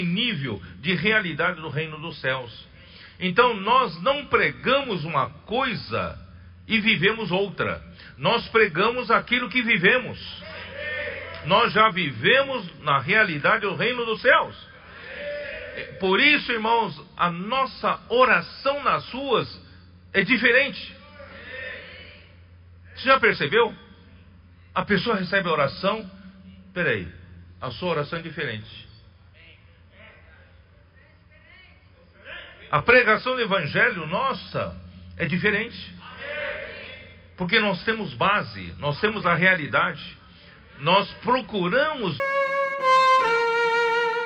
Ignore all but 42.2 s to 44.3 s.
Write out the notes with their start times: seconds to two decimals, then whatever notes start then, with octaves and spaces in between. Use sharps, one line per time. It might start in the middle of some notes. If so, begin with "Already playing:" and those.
Already playing: C#5
42.81 C5
43.24 A#4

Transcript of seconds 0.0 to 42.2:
nível de realidade do reino dos céus. Então, nós não pregamos uma coisa e vivemos outra. Nós pregamos aquilo que vivemos. Nós já vivemos na realidade do reino dos céus. Por isso, irmãos, a nossa oração nas ruas é diferente. Você já percebeu? A pessoa recebe a oração, peraí, a sua oração é diferente. A pregação do Evangelho nossa é diferente. Porque nós temos base, nós temos a realidade. Nós procuramos